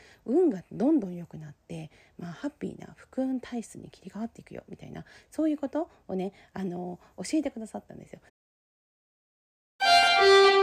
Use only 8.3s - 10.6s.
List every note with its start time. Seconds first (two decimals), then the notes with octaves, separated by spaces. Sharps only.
9.81 F5 G5
10.18 G4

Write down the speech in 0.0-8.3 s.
運がどんどん良くなって、まあ、ハッピーな福運体質に切り替わっていくよみたいなそういうことをねあの教えてくださったんですよ。